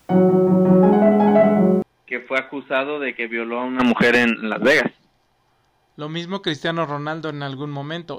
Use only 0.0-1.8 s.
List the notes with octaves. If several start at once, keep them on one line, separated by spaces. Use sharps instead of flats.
F#3 F#5
F#3
F#3
F#3
G#3 G#5
F#5
G#3 E5
F#5
G#3 G#5
F#5
E5
G#3 F#5
F#3